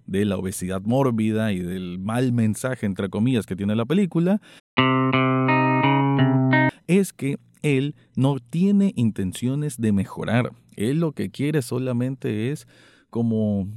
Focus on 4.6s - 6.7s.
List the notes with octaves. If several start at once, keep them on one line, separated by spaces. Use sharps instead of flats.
C3
C3
D#4
C#3
C3
D#4